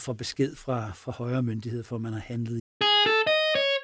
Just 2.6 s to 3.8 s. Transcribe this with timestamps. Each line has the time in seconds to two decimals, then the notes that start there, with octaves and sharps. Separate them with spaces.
2.81 G#4
3.06 A4
3.27 D#5
3.55 C#5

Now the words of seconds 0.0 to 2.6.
for besked fra, fra højere myndighed, for man har handlet